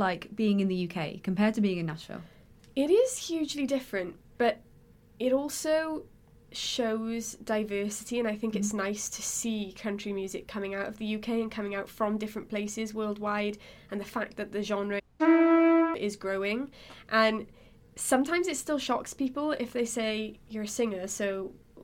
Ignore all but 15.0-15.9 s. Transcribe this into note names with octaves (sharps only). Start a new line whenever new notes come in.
D#4
E4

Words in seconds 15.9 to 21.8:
is growing. And sometimes it still shocks people if they say you're a singer, so